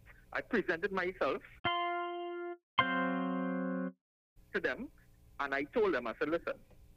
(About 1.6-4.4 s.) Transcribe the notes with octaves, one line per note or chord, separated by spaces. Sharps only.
F4 F5 C6
F#3 C4 C5 F5 C6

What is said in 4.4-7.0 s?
to them and I told them, I said, listen,